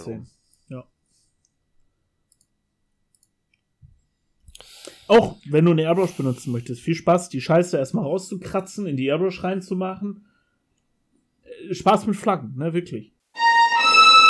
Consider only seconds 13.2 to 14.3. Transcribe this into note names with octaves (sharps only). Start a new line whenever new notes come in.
A#5
E6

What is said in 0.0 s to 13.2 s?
sehen. Auch wenn du eine Airbrush benutzen möchtest, viel Spaß, die Scheiße erstmal rauszukratzen, in die Airbrush reinzumachen. Äh, Spaß mit Flaggen, ne, wirklich.